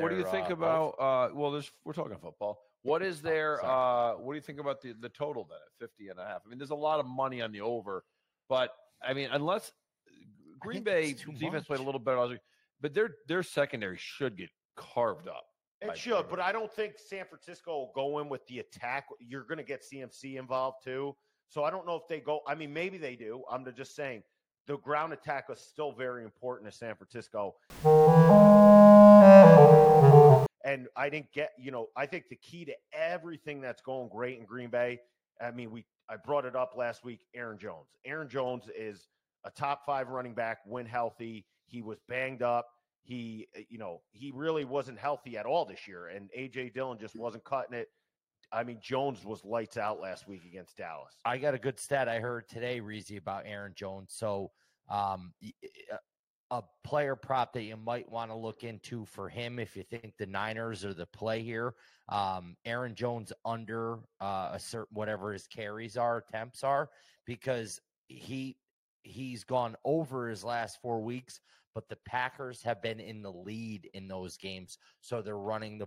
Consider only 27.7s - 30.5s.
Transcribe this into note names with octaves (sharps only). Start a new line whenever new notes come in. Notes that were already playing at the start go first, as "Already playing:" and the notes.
D#3
E3
G#3
G3
E3
D3
D#3
C#3
D3
C3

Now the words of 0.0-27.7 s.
What do you there, think about? Uh, well, there's we're talking football. What is there? Uh, what do you think about the the total then at 50 and a half? I mean, there's a lot of money on the over, but I mean, unless Green Bay defense played a little better, but their their secondary should get carved up. It should, Green but I don't think San Francisco will go in with the attack. You're going to get CMC involved too. So I don't know if they go. I mean, maybe they do. I'm just saying the ground attack is still very important to San Francisco.